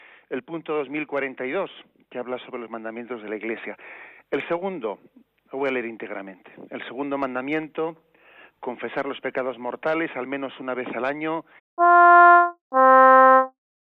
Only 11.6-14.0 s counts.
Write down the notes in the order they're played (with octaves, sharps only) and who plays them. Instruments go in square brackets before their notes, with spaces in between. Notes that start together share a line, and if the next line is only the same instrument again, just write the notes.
[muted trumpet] F4
C4